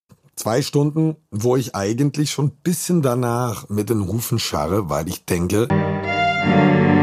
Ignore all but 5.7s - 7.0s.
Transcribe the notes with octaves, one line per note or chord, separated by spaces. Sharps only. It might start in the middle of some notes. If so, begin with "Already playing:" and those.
Already playing: G2 D#3 G3
F5
G2 D3 F#3 A#3